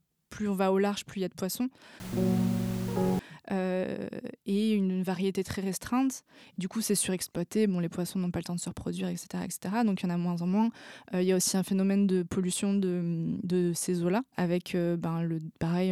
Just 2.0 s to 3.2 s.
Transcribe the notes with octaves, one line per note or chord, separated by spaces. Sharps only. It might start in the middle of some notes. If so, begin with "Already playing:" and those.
Already playing: A#2 F#3
A#2 F#3
A#4
C#3 F#3 G#4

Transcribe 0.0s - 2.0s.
plus on va au large, plus il y a de poissons.